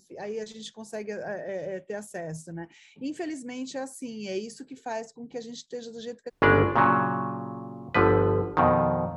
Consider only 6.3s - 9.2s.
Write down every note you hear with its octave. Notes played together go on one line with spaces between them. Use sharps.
G1 C#3 G#3 D4 D5
A#2 C#3 F#3
G1 D3 F3 B4
F2 B2 D#3